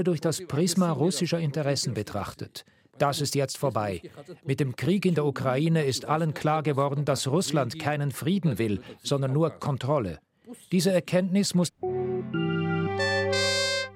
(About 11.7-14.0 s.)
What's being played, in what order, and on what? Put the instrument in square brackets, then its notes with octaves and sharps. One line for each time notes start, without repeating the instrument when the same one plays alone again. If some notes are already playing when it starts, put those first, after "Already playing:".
[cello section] F#2 C3 A3 [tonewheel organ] F#4
[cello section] G2 G4 [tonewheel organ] E3 F6
[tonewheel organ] C#5 [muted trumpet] A5
[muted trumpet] C5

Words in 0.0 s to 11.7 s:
durch das Prisma russischer Interessen betrachtet. Das ist jetzt vorbei. Mit dem Krieg in der Ukraine ist allen klar geworden, dass Russland keinen Frieden will, sondern nur Kontrolle. Diese Erkenntnis muss